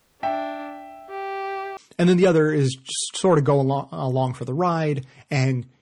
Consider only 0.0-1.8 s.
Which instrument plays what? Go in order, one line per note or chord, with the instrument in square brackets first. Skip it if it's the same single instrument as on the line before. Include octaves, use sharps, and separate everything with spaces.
[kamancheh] D4 [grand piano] E5 G5
[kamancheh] G4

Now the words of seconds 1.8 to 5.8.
And then the other is just sort of go along, along for the ride and